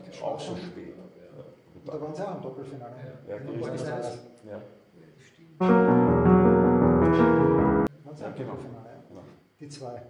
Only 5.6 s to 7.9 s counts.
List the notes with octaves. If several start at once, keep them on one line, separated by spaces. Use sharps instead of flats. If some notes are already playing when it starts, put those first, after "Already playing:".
Already playing: F#3
A#3
B2
E2
F#3
A#3
B2
E2
E3
A#3
C#3
C#2